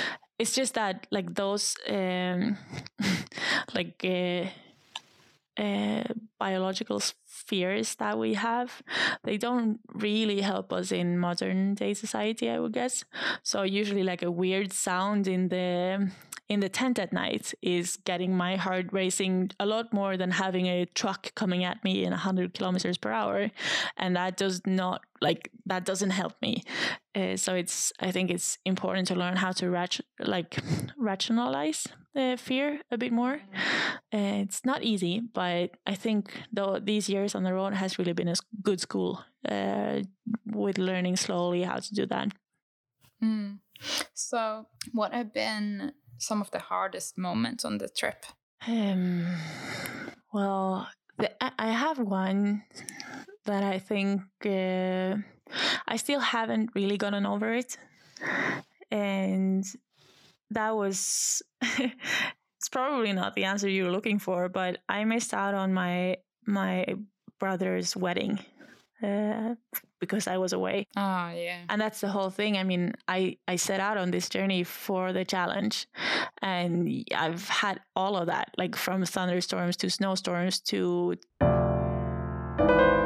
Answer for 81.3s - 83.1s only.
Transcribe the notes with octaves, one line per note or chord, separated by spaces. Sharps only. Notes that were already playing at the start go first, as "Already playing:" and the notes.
D2 C3 F3 D5
G#1 G#2 E3 B3 D5
B4
C5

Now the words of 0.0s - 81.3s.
It's just that like those, um, like, uh, uh, biological fears that we have, they don't really help us in modern day society, I would guess. So usually like a weird sound in the in the tent at night is getting my heart racing a lot more than having a truck coming at me in 100 kilometers per hour. And that does not like that doesn't help me. Uh, so it's i think it's important to learn how to rat- like rationalize the fear a bit more. Uh, it's not easy but i think though these years on the road has really been a good school uh, with learning slowly how to do that. Mm. so what have been some of the hardest moments on the trip? Um, well, the, I have one that I think uh, I still haven't really gotten over it. And that was, it's probably not the answer you're looking for, but I missed out on my my brother's wedding uh, because I was away. Oh, yeah. And that's the whole thing. I mean, I, I set out on this journey for the challenge and I've had all of that, like from thunderstorms to snowstorms to